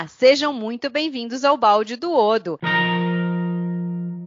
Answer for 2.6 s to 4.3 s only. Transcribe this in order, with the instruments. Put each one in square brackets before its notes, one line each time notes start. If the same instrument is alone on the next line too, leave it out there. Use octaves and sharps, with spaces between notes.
[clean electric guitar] F3 A#4 D#5 A#5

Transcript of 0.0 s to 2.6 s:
Olá, sejam muito bem-vindos ao Balde do Odo.